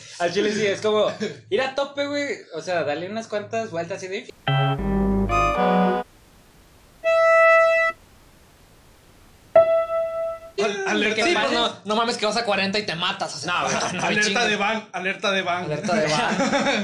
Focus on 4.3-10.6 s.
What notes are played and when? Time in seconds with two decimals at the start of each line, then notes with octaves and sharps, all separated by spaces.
4.48 C#3 E5 G5
4.79 G#1 G3
5.29 F4 D5 D#6
5.57 F#3 G#3 B3
7.05 E5
9.56 E5